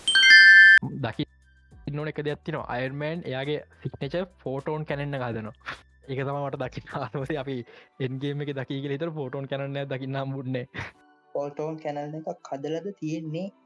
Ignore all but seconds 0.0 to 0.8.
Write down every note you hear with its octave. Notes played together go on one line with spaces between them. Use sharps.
G7
G6
C7
A6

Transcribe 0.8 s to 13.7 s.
දකි නොන එක දෙයක්ත්තින අයර්මෑන් එයාගේ සික්නච ෆෝටෝන් කැනෙන්න්න ගදනවා ඒක තම මට දකි ආනවස අපි එන්ගේම එක දකි හිතර ෆෝටෝන් කැනන්න දකින්නම් බුඩ්නේ පොල්ටෝන් කැනල් එක කදලද තියෙන්නේ